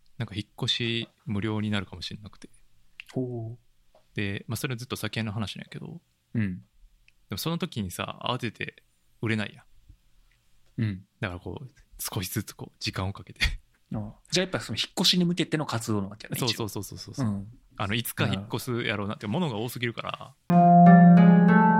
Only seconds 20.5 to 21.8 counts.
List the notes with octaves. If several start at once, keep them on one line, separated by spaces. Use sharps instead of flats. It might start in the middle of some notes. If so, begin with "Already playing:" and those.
Already playing: F3
G3
G#3
A3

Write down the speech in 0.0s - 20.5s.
なんか引っ越し無料になるかもしれなくて。ほで、まあそれはずっと先の話なんやけど、う。うん。でもその時にさ、慌てて売れないやん。うん。だからこう、少しずつこう、時間をかけて。あじゃあやっぱその引っ越しに向けての活動なわけやね。そうそううそうそうそうそう、ん。あの、いつか引っ越すやろうなって、物が多すぎるから、